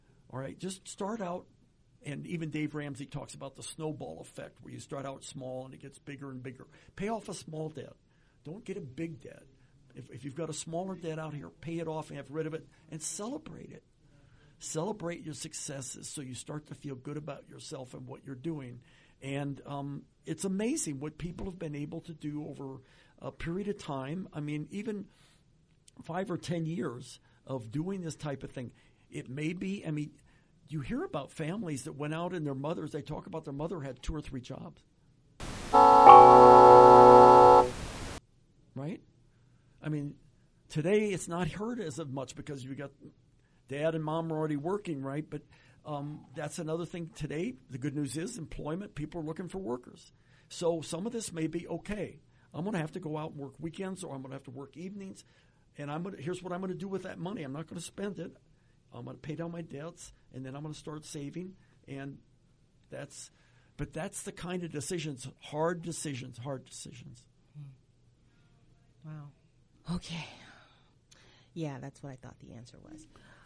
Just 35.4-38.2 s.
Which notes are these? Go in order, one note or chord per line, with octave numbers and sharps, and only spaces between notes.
B3 C#4 A4
B2 G5 G#5 C#6